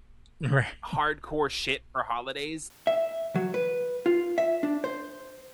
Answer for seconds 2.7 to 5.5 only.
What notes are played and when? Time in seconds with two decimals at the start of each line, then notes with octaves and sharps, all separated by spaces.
2.87 E5
3.35 F#3
3.54 B4
4.06 F4
4.38 E5
4.63 D4
4.84 C5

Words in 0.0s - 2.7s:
right, hardcore shit for holidays.